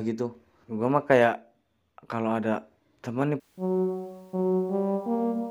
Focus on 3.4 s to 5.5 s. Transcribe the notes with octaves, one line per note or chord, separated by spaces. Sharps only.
F#3
F#3
G3
A#3